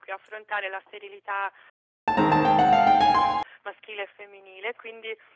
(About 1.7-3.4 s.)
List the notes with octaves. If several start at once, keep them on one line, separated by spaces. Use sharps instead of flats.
A5
D#3 G#3 C4 A#5
A5
G5
F#5
F5
G5
G#5
C6